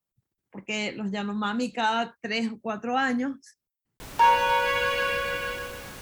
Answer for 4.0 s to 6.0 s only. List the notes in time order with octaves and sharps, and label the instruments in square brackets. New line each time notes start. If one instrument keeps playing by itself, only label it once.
[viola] B4 C#5 [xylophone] A#5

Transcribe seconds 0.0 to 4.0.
porque los Yanomami cada tres o cuatro años